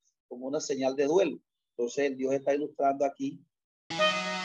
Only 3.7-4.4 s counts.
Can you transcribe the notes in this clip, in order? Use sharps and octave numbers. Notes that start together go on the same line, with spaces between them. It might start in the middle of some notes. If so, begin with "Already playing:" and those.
E3
F#3 D#5